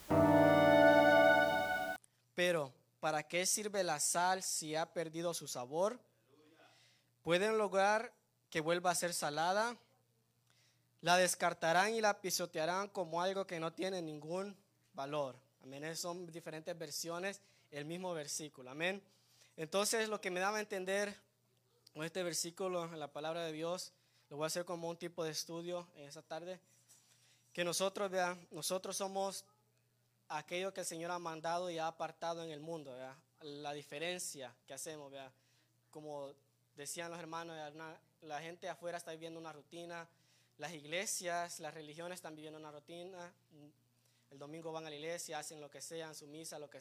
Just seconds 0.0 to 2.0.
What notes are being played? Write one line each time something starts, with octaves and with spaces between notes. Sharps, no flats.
G2 D#3 A#3 D4 E5 F#5